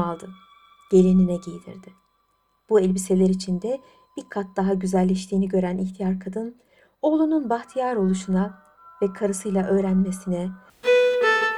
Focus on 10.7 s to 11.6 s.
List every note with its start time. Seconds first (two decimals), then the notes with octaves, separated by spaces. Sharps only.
10.84 B4
11.23 A4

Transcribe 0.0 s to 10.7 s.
aldı. Gelinine giydirdi. Bu elbiseler içinde bir kat daha güzelleştiğini gören ihtiyar kadın, oğlunun bahtiyar oluşuna ve karısıyla öğrenmesine,